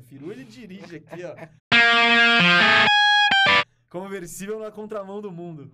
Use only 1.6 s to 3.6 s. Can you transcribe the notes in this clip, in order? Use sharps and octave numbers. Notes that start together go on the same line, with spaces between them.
A#3
F3
A3 G#4
G#5
G5
B4 D5